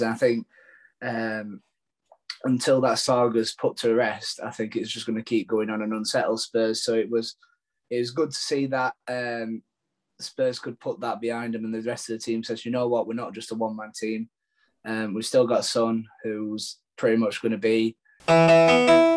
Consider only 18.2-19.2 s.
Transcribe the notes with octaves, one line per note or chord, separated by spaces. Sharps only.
E3
E3
B3
E4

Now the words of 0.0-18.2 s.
And I think um, until that saga's put to rest, I think it's just going to keep going on and unsettle Spurs. So it was it was good to see that um, Spurs could put that behind them, and the rest of the team says, you know what, we're not just a one man team. Um, we've still got Son, who's pretty much going to be.